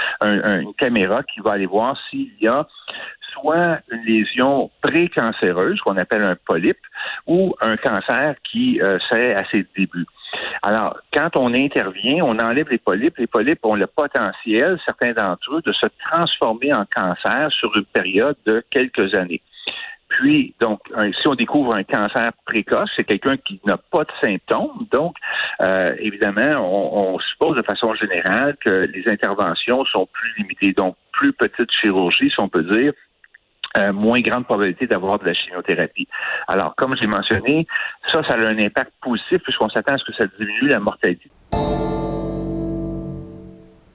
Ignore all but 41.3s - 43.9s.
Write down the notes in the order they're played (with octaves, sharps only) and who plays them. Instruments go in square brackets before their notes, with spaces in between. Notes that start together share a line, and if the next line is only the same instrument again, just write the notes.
[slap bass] F#1 [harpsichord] B1 D3 [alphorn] E4 [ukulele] F5 A5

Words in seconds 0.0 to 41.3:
une caméra qui va aller voir s'il y a soit une lésion précancéreuse, qu'on appelle un polype, ou un cancer qui serait à ses débuts. Alors, quand on intervient, on enlève les polypes. Les polypes ont le potentiel, certains d'entre eux, de se transformer en cancer sur une période de quelques années. Puis, donc, si on découvre un cancer précoce, c'est quelqu'un qui n'a pas de symptômes. Donc, euh, évidemment, on, on, suppose de façon générale que les interventions sont plus limitées. Donc, plus petite chirurgie, si on peut dire, euh, moins grande probabilité d'avoir de la chimiothérapie. Alors, comme j'ai mentionné, ça, ça a un impact positif puisqu'on s'attend à ce que ça diminue la mortalité